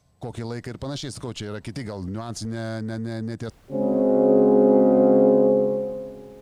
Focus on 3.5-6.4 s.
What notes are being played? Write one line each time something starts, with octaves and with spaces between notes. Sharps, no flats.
C#3 G#3 C4 F#4 C5 C#5